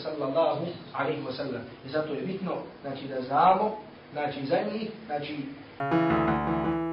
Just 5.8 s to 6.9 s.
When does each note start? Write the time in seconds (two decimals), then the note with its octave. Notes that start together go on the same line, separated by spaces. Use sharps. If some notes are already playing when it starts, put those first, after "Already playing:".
Already playing: C#3
5.91 E3
6.10 D2
6.27 D2
6.47 E3
6.64 E3